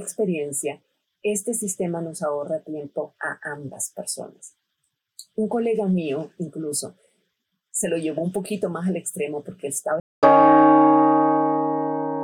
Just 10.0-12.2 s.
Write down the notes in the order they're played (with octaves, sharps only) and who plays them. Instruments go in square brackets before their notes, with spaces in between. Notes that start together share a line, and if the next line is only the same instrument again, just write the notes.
[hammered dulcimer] D#3 C#4 D#4